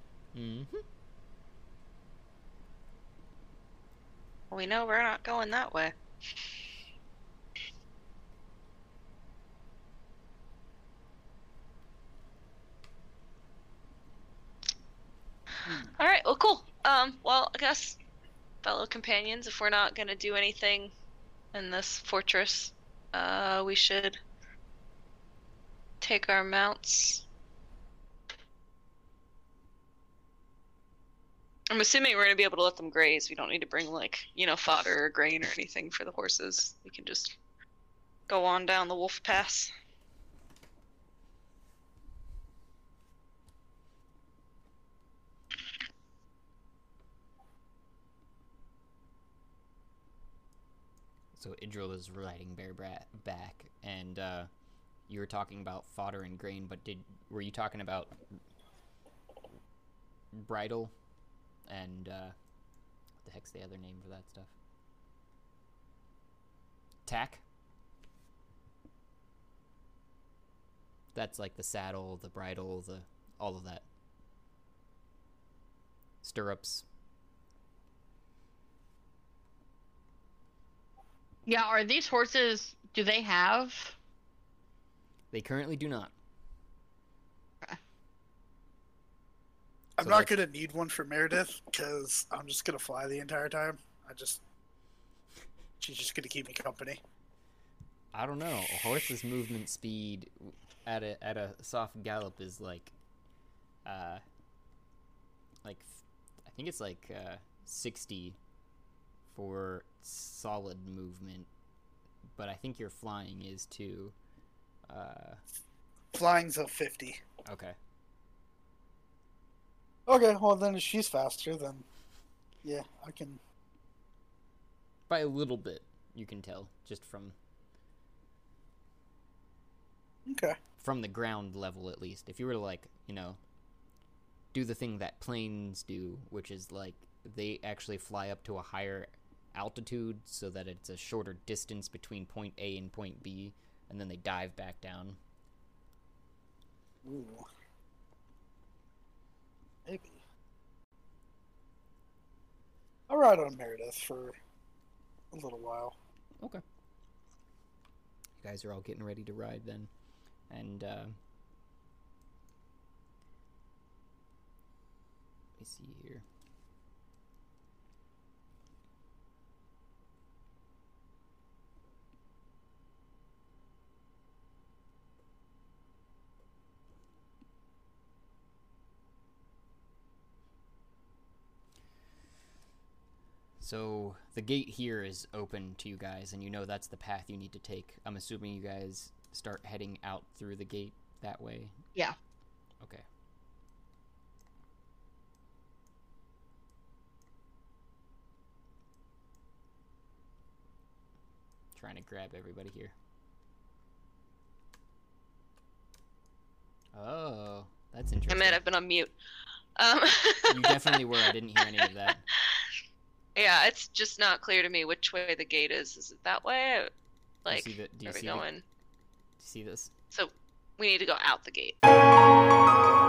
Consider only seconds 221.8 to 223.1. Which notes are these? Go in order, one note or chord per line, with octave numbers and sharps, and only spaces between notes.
A#2 A#3 C#4 G#5
C#6
A#5
C#6
D#6
C#6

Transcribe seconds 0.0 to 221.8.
Mm-hmm. We know we're not going that way. All right. Well, cool. Um. Well, I guess, fellow companions, if we're not gonna do anything in this fortress, uh, we should take our mounts. I'm assuming we're gonna be able to let them graze. We don't need to bring like you know fodder or grain or anything for the horses. We can just go on down the wolf pass. So Idril is riding bareback back, and uh, you were talking about fodder and grain, but did were you talking about bridle and uh, what the heck's the other name for that stuff? Tack. That's like the saddle, the bridle, the all of that. Stirrups. Yeah, are these horses? Do they have? They currently do not. I'm so not that's- gonna need one for Meredith because I'm just gonna fly the entire time. I just she's just gonna keep me company. I don't know. A horse's movement speed at a at a soft gallop is like, uh, like I think it's like uh, sixty for solid movement, but I think your flying is too. Uh, Flying's a fifty. okay. Okay, well then if she's faster, then Yeah, I can. By a little bit, you can tell just from Okay. from the ground level at least. If you were to like, you know, do the thing that planes do, which is like they actually fly up to a higher altitude so that it's a shorter distance between point A and point B and then they dive back down. Ooh. Maybe. I'll ride on Meredith for a little while. Okay. You guys are all getting ready to ride then. And uh let me see here. So the gate here is open to you guys, and you know that's the path you need to take. I'm assuming you guys start heading out through the gate that way. Yeah. Okay. Trying to grab everybody here. Oh, that's I interesting. admit I've been on mute. Um, You definitely were. I didn't hear any of that. Yeah, it's just not clear to me which way the gate is. Is it that way? Like, see the- do you are we see the- going? Do you see this? So we need to go out the gate.